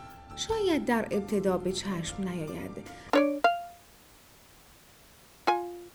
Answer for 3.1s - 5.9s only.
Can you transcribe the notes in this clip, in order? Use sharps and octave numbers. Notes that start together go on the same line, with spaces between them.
D4 C#5 D5
F5
F4 G#5